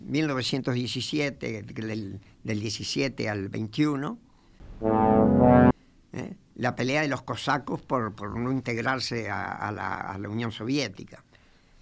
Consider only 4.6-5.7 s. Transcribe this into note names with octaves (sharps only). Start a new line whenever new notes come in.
F#2 A2 C#3 G#3 B3
B2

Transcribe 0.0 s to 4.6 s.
1917, del, 17 al 21,